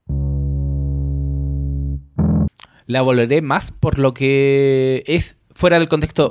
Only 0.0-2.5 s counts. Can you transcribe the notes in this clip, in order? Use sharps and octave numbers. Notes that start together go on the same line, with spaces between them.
C#2
E2 D3 E3 G#3